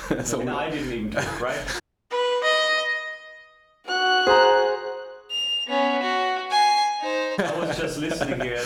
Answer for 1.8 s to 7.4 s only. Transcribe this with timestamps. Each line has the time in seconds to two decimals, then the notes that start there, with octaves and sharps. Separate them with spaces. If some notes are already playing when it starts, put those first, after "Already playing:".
2.11 B4
2.44 D#5
3.86 F#4 F#6
4.27 G#4 C5 A#5
5.31 F7
5.67 B3 C#4
6.03 F#4
6.50 G#5 C7
7.00 D#4 C5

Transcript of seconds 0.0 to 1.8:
so and I didn't even talk, right?